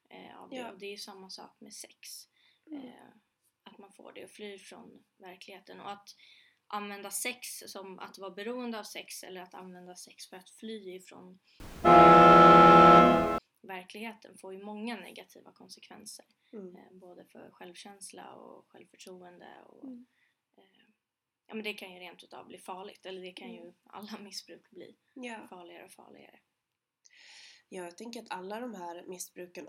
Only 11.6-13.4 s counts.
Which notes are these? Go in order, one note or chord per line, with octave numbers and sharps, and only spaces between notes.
E2 F3 G#3 F4 E5